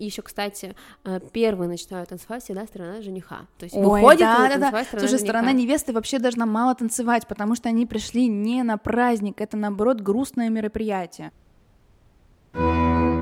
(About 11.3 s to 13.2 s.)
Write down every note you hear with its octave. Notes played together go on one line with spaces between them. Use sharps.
E2 B4